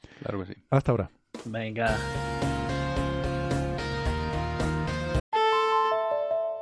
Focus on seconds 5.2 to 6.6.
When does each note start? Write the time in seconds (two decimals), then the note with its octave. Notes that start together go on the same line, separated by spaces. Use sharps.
5.33 A4 A5
5.52 C6
5.72 C6
5.91 E5
6.11 D5
6.31 E5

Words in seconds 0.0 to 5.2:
Claro que sí. Hasta ahora. Venga.